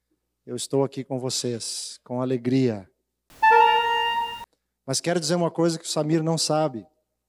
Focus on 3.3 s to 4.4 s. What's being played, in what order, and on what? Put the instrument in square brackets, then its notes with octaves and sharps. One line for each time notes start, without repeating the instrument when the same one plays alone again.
[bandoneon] A5
A#4
A#5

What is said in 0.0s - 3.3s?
eu estou aqui com vocês, com alegria.